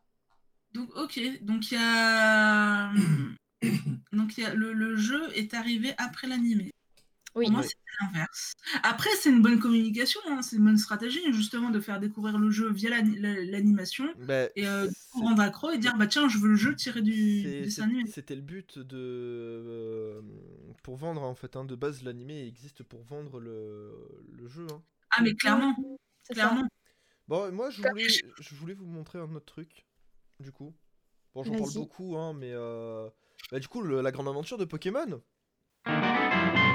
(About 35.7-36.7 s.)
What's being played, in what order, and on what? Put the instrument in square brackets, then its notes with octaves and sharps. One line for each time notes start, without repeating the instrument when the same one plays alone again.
[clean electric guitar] D3 D#3 A#3
G#3 A#3 F#4 D5
B3 C#4 D#4 A4
F#2 F3 G3 E4 C5
B1 G2 C#3 A3 C5 C6